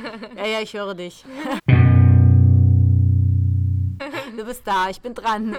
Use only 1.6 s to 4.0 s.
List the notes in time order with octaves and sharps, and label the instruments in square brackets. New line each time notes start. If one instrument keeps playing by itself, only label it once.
[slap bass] F#2 B2